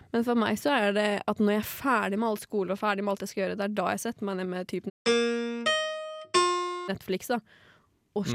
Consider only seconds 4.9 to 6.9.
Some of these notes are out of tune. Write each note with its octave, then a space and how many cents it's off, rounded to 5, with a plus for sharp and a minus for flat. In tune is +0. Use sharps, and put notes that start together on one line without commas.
A#3 +15
D#5 +5
F4 +30